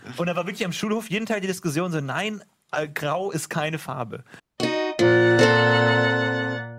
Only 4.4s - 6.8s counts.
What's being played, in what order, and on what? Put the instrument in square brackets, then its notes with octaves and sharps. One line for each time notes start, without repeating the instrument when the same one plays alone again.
[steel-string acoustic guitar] D#4 F#4 [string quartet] D#5
[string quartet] A#2 F#5 A6 [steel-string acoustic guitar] F3
[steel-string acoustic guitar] C4 A4 C5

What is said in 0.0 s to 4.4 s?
Und da war wirklich am Schulhof jeden Tag die Diskussion so, nein, äh, Grau ist keine Farbe.